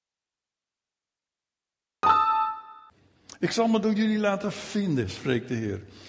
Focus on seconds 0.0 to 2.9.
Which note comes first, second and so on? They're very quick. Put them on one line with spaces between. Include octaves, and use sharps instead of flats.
D#6 A5 E6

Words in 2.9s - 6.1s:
Ik zal me door jullie laten vinden, spreekt de Heer.